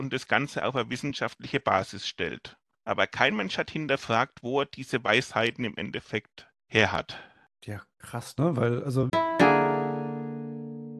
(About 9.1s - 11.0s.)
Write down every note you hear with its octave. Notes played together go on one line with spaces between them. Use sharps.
E4
D3 A#3 G#4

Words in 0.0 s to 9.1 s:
und das Ganze auf eine wissenschaftliche Basis stellt. Aber kein Mensch hat hinterfragt, wo er diese Weisheiten im Endeffekt her hat. Ja, krass, ne? Weil, also